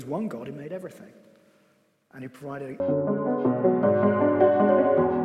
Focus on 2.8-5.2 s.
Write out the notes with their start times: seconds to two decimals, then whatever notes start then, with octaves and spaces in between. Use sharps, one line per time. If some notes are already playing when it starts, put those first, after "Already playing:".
Already playing: F#2 C#5
2.88 D3
3.07 G#3
3.26 B3
3.45 B2
3.64 F#3
3.83 G#2 D5
4.03 G#3
4.21 D4
4.40 F#4 D5
4.60 G#3
4.69 C#5
4.78 C#4
4.98 E2 F#4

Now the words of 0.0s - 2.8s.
is one God who made everything, and who provided,